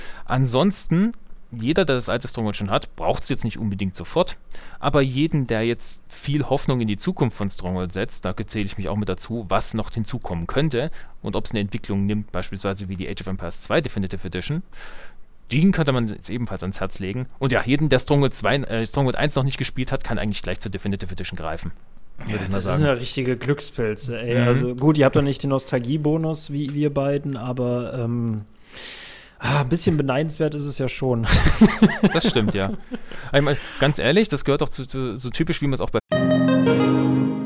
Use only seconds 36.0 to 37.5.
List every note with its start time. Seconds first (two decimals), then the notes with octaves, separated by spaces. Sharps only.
36.12 F2 C3 G3 D#5
36.30 D#5
36.48 C5
36.66 C3 D#3 G#3 D#4 A#4
36.80 G#4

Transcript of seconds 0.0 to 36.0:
Ansonsten, jeder, der das alte Stronghold schon hat, braucht es jetzt nicht unbedingt sofort. Aber jeden, der jetzt viel Hoffnung in die Zukunft von Stronghold setzt, da zähle ich mich auch mit dazu, was noch hinzukommen könnte und ob es eine Entwicklung nimmt, beispielsweise wie die Age of Empires 2 Definitive Edition, den könnte man jetzt ebenfalls ans Herz legen. Und ja, jeden, der Stronghold, 2, äh, Stronghold 1 noch nicht gespielt hat, kann eigentlich gleich zur Definitive Edition greifen. Ja, das sagen. sind ja richtige Glückspilze, ey. Mhm. Also gut, ihr habt doch nicht den Nostalgie-Bonus wie wir beiden, aber ähm, ah, ein bisschen beneidenswert ist es ja schon. Das stimmt, ja. Einmal, ganz ehrlich, das gehört doch zu, zu, so typisch, wie man es auch bei